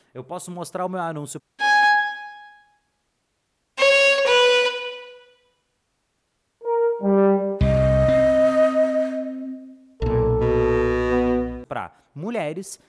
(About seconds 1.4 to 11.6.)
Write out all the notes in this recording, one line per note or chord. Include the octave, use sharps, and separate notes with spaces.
G#5
C#5
B4
A#4
G3
C2 D#5
C4
B1 A#2 A4
B2
B3